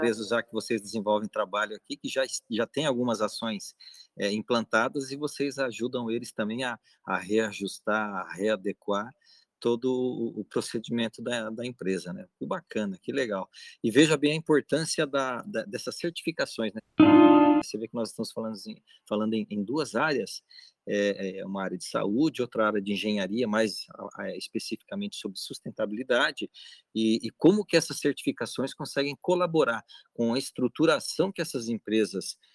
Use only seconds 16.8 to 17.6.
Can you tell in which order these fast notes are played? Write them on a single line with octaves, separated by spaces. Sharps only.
D#4 D4 F4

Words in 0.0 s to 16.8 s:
empresas já que vocês desenvolvem trabalho aqui que já, já tem algumas ações é, implantadas e vocês ajudam eles também a, a reajustar, a readequar todo o, o procedimento da, da, empresa, né? Que bacana, que legal. E veja bem a importância da, da, dessas certificações, né?